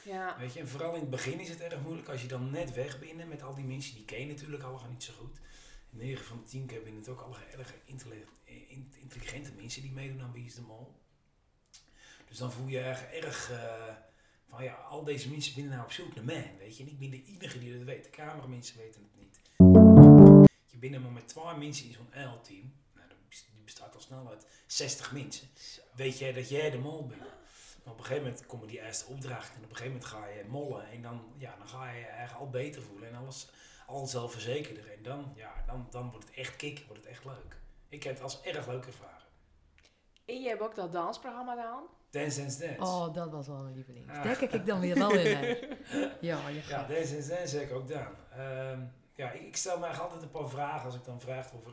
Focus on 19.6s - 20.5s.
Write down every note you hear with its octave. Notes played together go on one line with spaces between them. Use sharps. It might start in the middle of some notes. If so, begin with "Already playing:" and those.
Already playing: F#2
A3
D3
G3